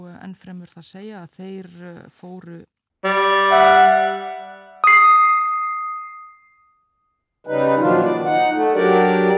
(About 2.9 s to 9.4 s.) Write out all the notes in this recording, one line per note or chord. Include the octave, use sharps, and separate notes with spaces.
G3
E5 F#5
D#6 C7
C#3 G3 D#4 B4
A#2 D#3 F3 F#3 D4 F4
D5
D#4 F#5
A3
F#3 D4 G4 A#4 D5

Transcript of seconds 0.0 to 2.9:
ennfremur það segja að þeir uh, fóru